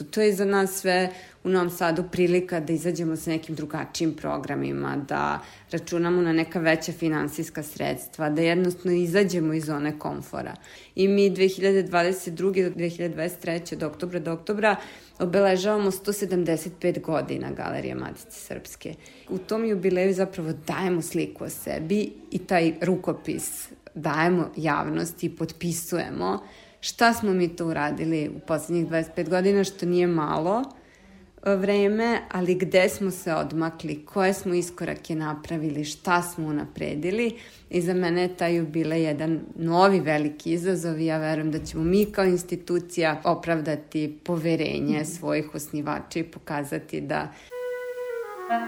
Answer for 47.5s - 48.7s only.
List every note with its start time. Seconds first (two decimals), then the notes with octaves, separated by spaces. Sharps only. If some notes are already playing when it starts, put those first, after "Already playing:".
Already playing: B4
47.95 B4
48.10 A#4
48.23 G#4
48.36 F#4
48.50 A#3 E4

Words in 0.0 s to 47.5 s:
To je za nas sve u Novom Sadu prilika da izađemo sa nekim drugačijim programima, da računamo na neka veća finansijska sredstva, da jednostavno izađemo iz zone komfora. I mi 2022. do 2023. od oktobra do oktobra obeležavamo 175 godina Galerije Matice Srpske. U tom jubileju zapravo dajemo sliku o sebi i taj rukopis dajemo javnosti i potpisujemo. Šta smo mi to uradili u poslednjih 25 godina, što nije malo, vreme, ali gde smo se odmakli, koje smo iskorake napravili, šta smo unapredili. I za mene je taj jubile jedan novi veliki izazov i ja verujem da ćemo mi kao institucija opravdati poverenje svojih osnivača i pokazati da